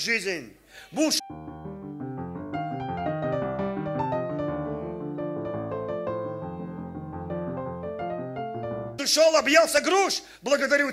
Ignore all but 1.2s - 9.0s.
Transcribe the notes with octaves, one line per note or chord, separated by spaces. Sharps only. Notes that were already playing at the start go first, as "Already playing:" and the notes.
Already playing: G5
D#2
D#2
G3
D3
C3
F2
G1
D#3 F5
C3
G5
F2
F5
D#3 D#5
C3 D#5
D5
C2
G3 D5
D#3
D5
C3 A5
F3 D#5
D3
D5
D#2
A3
F3
D3
F3 D5
A2
D5
A1
A3 C5
F3 D5
A2 C5
D#3
F2
F1
F1
D#3
F2
F3 D5
C3
C5
F2
A3 D5
F3 F5
D#5
C3
A3 F5
A#2
D5
C2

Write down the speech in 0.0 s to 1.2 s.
жизнь. Муж